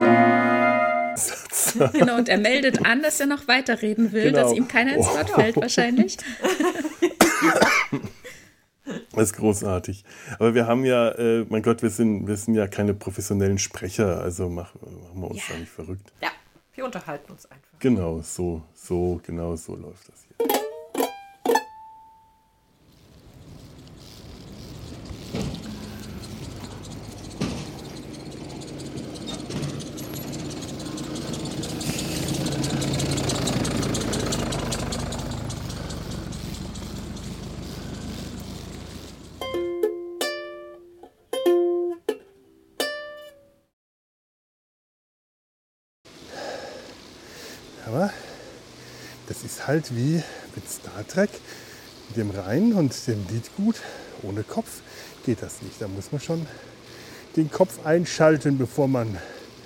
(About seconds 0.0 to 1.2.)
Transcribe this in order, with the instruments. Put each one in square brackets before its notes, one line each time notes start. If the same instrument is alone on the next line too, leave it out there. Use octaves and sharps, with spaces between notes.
[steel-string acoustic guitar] A#2 C#4 F4 [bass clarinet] B3 [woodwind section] D#5 F5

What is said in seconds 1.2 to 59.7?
Satz sagt. Genau, und er meldet an, dass er noch weiterreden will, Genau. dass ihm keiner ins Wort fällt wahrscheinlich. Das ist großartig. Aber wir haben ja, äh, mein Gott, wir sind, wir sind ja keine professionellen Sprecher, also mach, machen wir uns da nicht verrückt. Ja, wir unterhalten uns einfach. Genau, so, so, genau so läuft das hier. Halt wie mit Star Trek, mit dem Rhein und dem Liedgut. Ohne Kopf geht das nicht. Da muss man schon den Kopf einschalten, bevor man